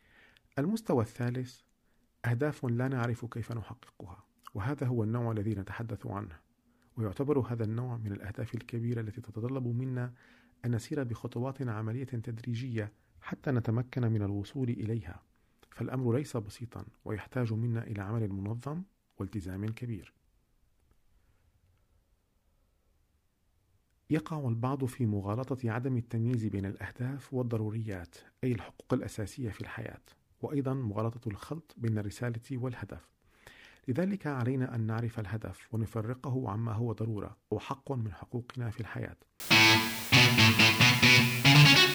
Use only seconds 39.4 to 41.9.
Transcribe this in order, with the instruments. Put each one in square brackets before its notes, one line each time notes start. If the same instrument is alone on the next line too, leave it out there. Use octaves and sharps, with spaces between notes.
[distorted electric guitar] A2
C#3
B2
A2
A2
B2
B2
C#3
D3
C#4
F#4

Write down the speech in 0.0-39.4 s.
المستوى الثالث أهداف لا نعرف كيف نحققها، وهذا هو النوع الذي نتحدث عنه. ويعتبر هذا النوع من الأهداف الكبيرة التي تتطلب منا أن نسير بخطوات عملية تدريجية حتى نتمكن من الوصول إليها. فالأمر ليس بسيطا ويحتاج منا إلى عمل منظم والتزام كبير. يقع البعض في مغالطة عدم التمييز بين الأهداف والضروريات أي الحقوق الأساسية في الحياة وأيضا مغالطة الخلط بين الرسالة والهدف. لذلك علينا أن نعرف الهدف ونفرقه عما هو ضرورة وحق من حقوقنا في الحياة.